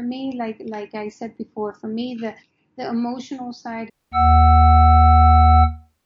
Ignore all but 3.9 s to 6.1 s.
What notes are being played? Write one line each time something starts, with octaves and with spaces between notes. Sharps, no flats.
D#2 F#5 E6